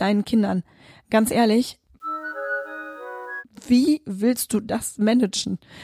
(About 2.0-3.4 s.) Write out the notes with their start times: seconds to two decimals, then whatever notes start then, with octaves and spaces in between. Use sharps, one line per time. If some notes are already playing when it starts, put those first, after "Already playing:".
2.01 D#4 E6
2.22 F#6
2.32 G#4 C#5
2.43 F#6
2.63 D#4 D#6
2.96 F#4 B4
3.27 F#4 G#6